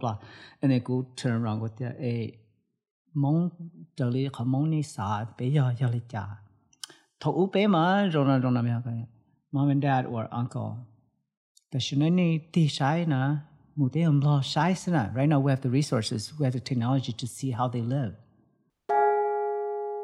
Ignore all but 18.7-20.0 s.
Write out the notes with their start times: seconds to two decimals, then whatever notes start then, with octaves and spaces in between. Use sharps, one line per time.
18.89 G#4 F5 G#5